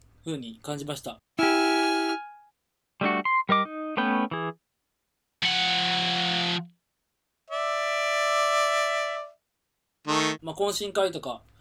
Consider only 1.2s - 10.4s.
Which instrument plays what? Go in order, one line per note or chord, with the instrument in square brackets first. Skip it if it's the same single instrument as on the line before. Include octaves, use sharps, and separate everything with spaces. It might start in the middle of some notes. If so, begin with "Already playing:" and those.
[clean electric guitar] E4 G4 [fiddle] G#5 F6
[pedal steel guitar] G3 A3 D4 F#4
C6
G3 A#4 D#5 D6
D#4
A3 B3 C#4 B4 G5
E3 G#4
[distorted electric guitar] F3 F#5
[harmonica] D5 E5
D#3 A3